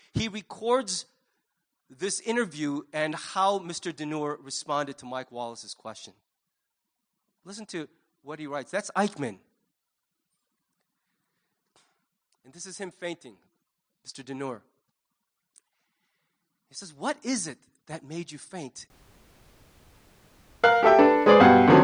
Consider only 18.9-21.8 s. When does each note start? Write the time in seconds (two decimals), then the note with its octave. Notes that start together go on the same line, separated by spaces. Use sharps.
20.64 A#4 F5 F#6
20.83 G4 A4 E5 G5
20.99 D4 A4 B4
21.26 G#3 G#4 B4 C5 D5
21.40 G2 B2 F5 F#5
21.67 D3 D#3 F3 F#3 A#3 C4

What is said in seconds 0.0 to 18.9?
he records this interview and how Mr. Denur responded to Mike Wallace's question. Listen to what he writes. That's Eichmann. And this is him fainting, Mr. Denur. He says, What is it that made you faint?